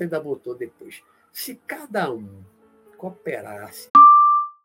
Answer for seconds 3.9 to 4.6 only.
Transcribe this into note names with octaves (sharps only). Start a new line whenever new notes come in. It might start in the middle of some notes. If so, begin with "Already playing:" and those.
D6